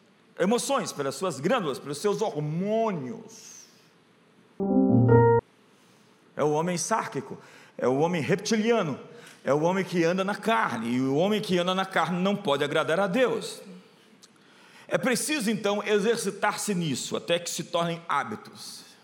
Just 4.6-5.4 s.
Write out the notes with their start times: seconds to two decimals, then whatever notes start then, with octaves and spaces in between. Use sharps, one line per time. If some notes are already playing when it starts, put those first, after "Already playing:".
Already playing: G3
4.70 C4
4.89 A#2
5.08 A#2 A#4